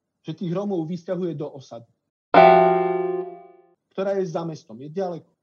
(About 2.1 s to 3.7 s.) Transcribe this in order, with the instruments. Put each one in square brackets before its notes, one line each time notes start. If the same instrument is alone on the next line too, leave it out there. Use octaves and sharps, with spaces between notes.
[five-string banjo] F3 F#4 G4 E5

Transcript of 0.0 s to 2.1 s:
že tých Rómov vysťahuje do osady,